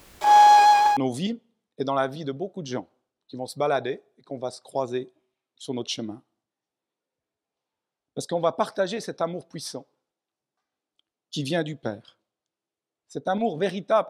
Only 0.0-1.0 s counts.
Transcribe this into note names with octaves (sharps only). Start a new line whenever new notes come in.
G#5